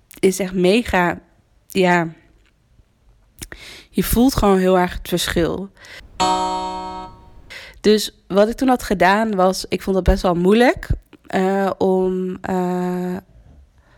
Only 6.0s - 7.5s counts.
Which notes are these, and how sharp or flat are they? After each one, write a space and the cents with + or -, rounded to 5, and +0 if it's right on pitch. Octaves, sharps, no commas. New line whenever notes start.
F#3 +0 D#4 +0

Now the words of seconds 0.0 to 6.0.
is echt mega, ja. Je voelt gewoon heel erg het verschil.